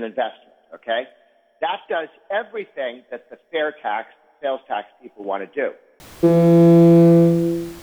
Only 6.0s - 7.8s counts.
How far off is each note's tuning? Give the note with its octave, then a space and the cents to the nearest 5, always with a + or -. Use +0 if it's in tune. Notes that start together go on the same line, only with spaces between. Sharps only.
E3 +40